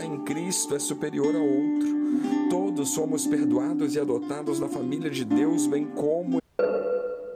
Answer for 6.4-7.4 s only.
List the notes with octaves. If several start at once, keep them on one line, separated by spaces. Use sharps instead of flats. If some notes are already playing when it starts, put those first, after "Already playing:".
B4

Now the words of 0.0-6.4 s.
em Cristo é superior a outro. Todos somos perdoados e adotados na família de Deus, bem como